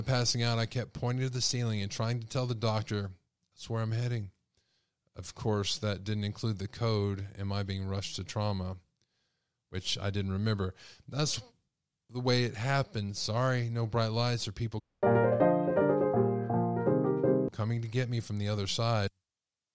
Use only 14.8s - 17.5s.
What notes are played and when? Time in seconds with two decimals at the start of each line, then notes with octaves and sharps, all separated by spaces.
15.03 A#2 G3 A#4 D5
15.15 A#4
15.24 C5
15.32 D5
15.40 D3 F3 C5 D#5
15.67 C5
15.76 D3 G3 A#4 D5
15.89 G#4 C5
16.00 G#4 C5
16.13 A#2 G3
16.50 A#2 F3
16.76 A#4
16.86 C3 D#3 G3 G#4 C5
17.04 G4 A#4
17.23 C3 D#3 G3 G#4 C5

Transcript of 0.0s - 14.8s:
to passing out, I kept pointing to the ceiling and trying to tell the doctor that's where I'm heading. Of course, that didn't include the code, am I being rushed to trauma, which I didn't remember. That's the way it happened. Sorry, no bright lights or people